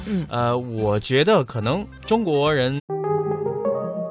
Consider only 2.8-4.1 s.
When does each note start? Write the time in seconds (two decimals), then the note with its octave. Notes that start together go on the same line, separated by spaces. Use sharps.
2.89 D#3 G4
3.04 G2 G#4
3.18 G4
3.27 G#3 G#4
3.46 C3 A#4
3.65 G#3 C#5
3.75 D#5
3.84 F3